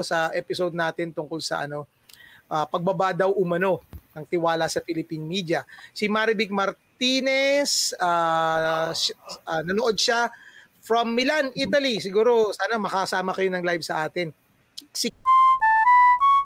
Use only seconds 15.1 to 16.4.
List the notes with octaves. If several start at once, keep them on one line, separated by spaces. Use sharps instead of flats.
C6
A5
B5
C#6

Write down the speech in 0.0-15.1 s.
sa episode natin tungkol sa ano uh, pagbaba daw umano ng tiwala sa Philippine media. Si Marivic Martinez, uh, uh, nanood siya from Milan, Italy. Siguro sana makasama kayo ng live sa atin. Si